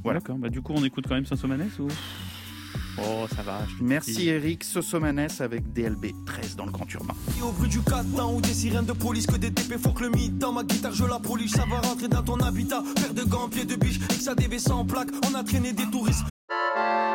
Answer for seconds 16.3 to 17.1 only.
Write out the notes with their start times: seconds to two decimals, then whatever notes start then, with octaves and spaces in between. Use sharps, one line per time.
16.50 F4 A4 C#5 D5 B5 F6
16.75 A3 F4 G4 C#5 F5 A5